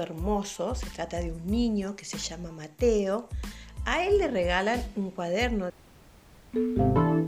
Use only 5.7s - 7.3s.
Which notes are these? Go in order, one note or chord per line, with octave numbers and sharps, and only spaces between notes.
B3 A4
G#1 C3 G4 F5
E3 D4 A4 B5 C6 E6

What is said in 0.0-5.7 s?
hermoso. Se trata de un niño que se llama Mateo. A él le regalan un cuaderno